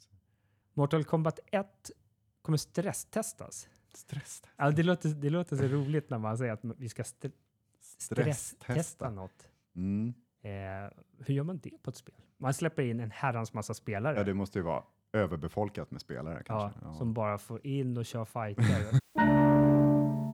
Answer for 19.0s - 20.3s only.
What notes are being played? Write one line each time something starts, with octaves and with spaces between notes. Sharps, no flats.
C#2 C#3 G3 A3 D4 A#5 F#6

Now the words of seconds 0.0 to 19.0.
Så. Mortal Kombat 1 kommer stresstestas. Stress. Ja, det, låter, det låter så roligt när man säger att vi ska st- stresstesta Stresstesta. något. Mm. Eh, hur gör man det på ett spel? Man släpper in en herrans massa spelare. Ja, det måste ju vara överbefolkat med spelare Ja, kanske. Ja. som bara får in och kör fighter.